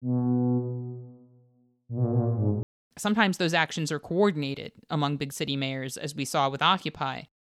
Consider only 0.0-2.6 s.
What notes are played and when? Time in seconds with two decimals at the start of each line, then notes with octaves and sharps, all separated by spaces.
0.02 B2
1.89 A#2
1.97 B2
2.04 A#2
2.12 B2
2.19 A#2
2.35 G#2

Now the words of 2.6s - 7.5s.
Sometimes those actions are coordinated among big city mayors, as we saw with Occupy.